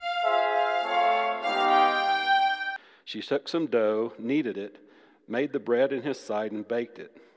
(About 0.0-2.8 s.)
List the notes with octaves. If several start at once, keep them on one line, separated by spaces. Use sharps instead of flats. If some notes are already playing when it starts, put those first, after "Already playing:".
Already playing: F5
F4 G#4 C5 E5
F5
A3 C4 F4 A4 C#5
G#3 B3 D#4 G4 F5
G5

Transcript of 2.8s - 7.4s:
She took some dough, kneaded it, made the bread in his side, and baked it.